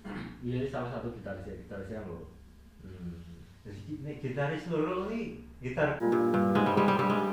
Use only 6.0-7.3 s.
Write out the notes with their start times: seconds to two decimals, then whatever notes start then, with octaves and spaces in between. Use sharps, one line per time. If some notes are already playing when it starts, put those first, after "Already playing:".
Already playing: A#2 G3 G#3
6.12 G2
6.34 G2
6.55 G#2 G#3
6.66 G3
6.77 G3 G#3
6.88 G3
6.99 G2 G3
7.10 G#3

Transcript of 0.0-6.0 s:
Iya, ini salah satu gitarisnya, gitarisnya yang loro. Hmm. Jadi nek gitaris loro nih gitar